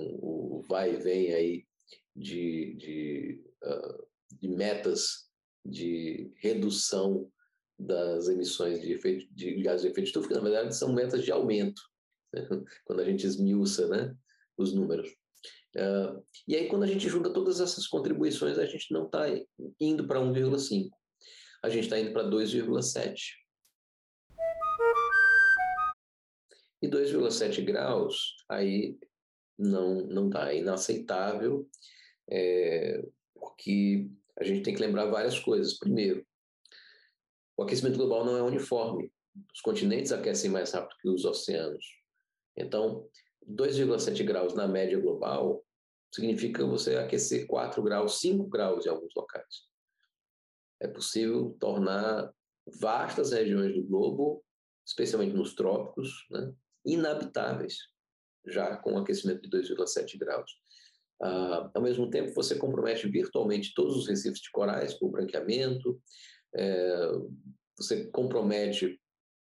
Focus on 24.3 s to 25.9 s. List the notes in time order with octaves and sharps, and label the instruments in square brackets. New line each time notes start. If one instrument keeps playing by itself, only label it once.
[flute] E5
D#6
A#4
D6
G6
F#5
D#6